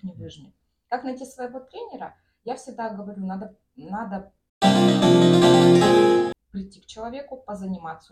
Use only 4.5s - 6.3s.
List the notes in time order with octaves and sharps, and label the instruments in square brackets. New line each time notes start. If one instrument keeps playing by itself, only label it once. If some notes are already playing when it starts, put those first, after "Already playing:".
[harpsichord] C3 G3 A#3 D4 G4
F4
D#4
C3 F3 A#3 D4
D#4
F4
C3 F3 A#3 D4 G4
G4
F4
A#4
A#2 G#3 C4 G#4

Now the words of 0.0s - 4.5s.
не выжмет. Как найти своего тренера? Я всегда говорю, надо, надо